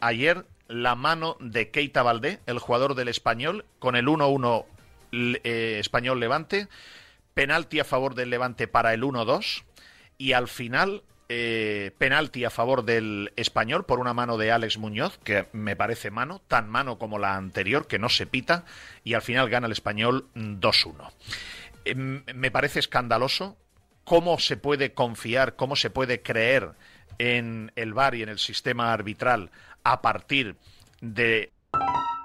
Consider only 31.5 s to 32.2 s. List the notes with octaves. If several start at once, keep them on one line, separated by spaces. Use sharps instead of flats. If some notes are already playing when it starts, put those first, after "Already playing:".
E6
G5
B5
A#5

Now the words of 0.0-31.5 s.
ayer la mano de Keita Valdé, el jugador del español, con el 1-1 eh, español Levante, penalti a favor del Levante para el 1-2 y al final eh, penalti a favor del español por una mano de Alex Muñoz, que me parece mano, tan mano como la anterior, que no se pita, y al final gana el español 2-1. Em, me parece escandaloso cómo se puede confiar, cómo se puede creer en el VAR y en el sistema arbitral a partir de